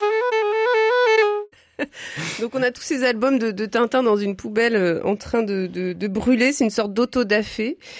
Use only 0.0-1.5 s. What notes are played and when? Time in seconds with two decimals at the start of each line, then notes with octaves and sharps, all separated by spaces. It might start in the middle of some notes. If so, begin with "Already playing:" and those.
0.02 G#4
0.10 A4
0.21 B4
0.31 A4
0.42 G#4
0.53 A4
0.66 B4
0.74 A4
0.90 B4
1.06 A4
1.17 A4
1.22 G#4